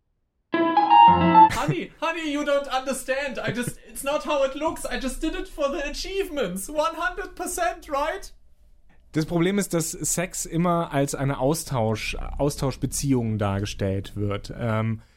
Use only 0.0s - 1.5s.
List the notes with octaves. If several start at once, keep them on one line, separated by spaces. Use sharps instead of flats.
E4
G#5
A#5
F2
E4
A5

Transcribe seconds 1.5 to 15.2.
honey, honey, you don't understand. I just, it's not how it looks. I just did it for the achievements. 100%, right? Das Problem ist, dass Sex immer als eine Austausch, Austauschbeziehung dargestellt wird. Ähm,